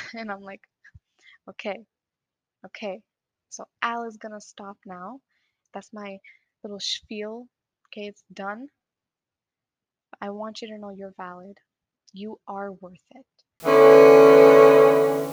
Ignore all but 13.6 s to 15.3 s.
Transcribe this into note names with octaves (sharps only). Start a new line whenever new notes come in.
D3 E3 B3 C#4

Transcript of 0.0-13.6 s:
And I'm like, okay, okay. So Al is gonna stop now. That's my little spiel. Okay, it's done. I want you to know you're valid. You are worth it.